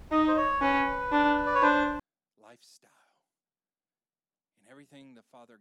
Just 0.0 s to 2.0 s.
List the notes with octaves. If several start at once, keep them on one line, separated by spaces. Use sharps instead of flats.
D#4 D#5
C5
C#5
C#4 B4
D4
D5
C#5
D4 C5